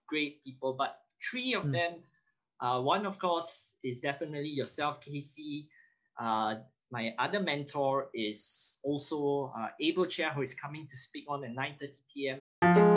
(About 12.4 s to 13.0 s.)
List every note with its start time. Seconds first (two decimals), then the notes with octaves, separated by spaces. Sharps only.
12.62 F3
12.76 G#3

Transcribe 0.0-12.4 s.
great people, but three of mm. them, uh, one of course is definitely yourself, Casey. Uh, my other mentor is also uh, Abel Chia, who is coming to speak on at 9.30 p.m.